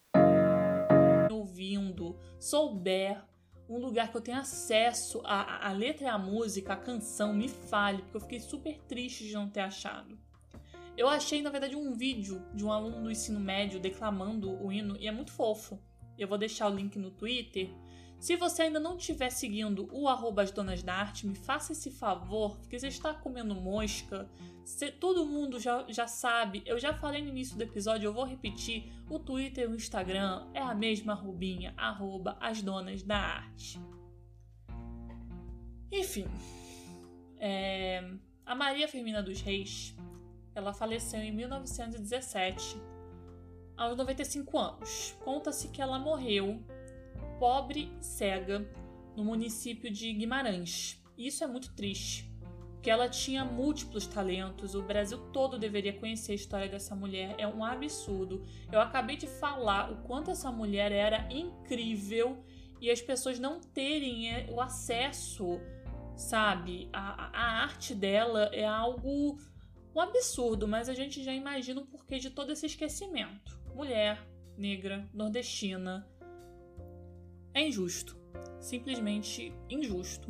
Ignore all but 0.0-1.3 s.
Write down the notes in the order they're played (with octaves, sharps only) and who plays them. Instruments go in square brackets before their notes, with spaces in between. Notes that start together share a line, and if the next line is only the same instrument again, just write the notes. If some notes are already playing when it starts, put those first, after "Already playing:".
[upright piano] F#2 C#3 E3 A#3 [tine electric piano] D#5
[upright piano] F#2 C#3 E3 A#3 [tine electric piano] D#5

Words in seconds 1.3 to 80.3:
ouvindo, souber um lugar que eu tenha acesso à, à letra e à música, à canção, me fale, porque eu fiquei super triste de não ter achado. Eu achei, na verdade, um vídeo de um aluno do ensino médio declamando o hino e é muito fofo. Eu vou deixar o link no Twitter. Se você ainda não estiver seguindo o arroba as donas da arte, me faça esse favor, porque você está comendo mosca. Se, todo mundo já, já sabe, eu já falei no início do episódio, eu vou repetir. O Twitter e o Instagram é a mesma arrobinha, arroba as donas da arte. Enfim, é, a Maria Firmina dos Reis ela faleceu em 1917, aos 95 anos. Conta-se que ela morreu pobre cega no município de Guimarães. Isso é muito triste, porque ela tinha múltiplos talentos, o Brasil todo deveria conhecer a história dessa mulher, é um absurdo. Eu acabei de falar o quanto essa mulher era incrível e as pessoas não terem é, o acesso, sabe? A, a arte dela é algo um absurdo, mas a gente já imagina o porquê de todo esse esquecimento. Mulher, negra, nordestina. É injusto. Simplesmente injusto,